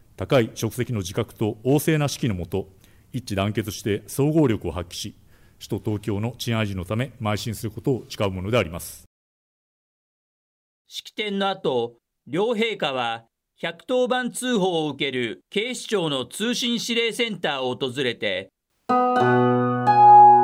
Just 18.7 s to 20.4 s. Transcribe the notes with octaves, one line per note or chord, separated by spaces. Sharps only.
B3
B2 F#5
G#5